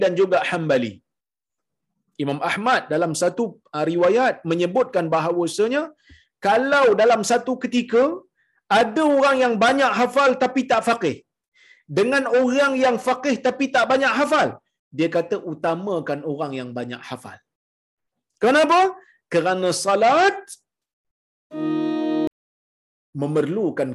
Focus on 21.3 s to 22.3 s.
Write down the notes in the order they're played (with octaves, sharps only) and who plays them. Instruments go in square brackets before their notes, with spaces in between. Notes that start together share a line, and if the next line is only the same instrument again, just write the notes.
[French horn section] D#3 A#3 F4 [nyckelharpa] D#4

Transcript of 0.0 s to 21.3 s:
dan juga Hambali. Imam Ahmad dalam satu uh, riwayat menyebutkan bahawasanya kalau dalam satu ketika ada orang yang banyak hafal tapi tak faqih dengan orang yang faqih tapi tak banyak hafal dia kata utamakan orang yang banyak hafal kenapa kerana salat